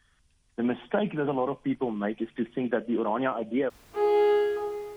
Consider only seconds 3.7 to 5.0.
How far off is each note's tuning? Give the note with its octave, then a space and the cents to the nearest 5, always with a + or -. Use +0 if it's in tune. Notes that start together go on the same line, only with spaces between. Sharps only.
F4 -15 G#4 +0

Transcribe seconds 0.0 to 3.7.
The mistake that a lot of people make is to think that the Orania idea